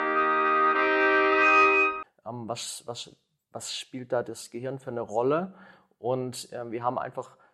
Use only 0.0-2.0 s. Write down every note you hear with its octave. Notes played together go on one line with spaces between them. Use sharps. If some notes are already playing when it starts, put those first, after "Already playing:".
Already playing: A#3 D#4 G4
D#6
C4 D#4 G4
D#6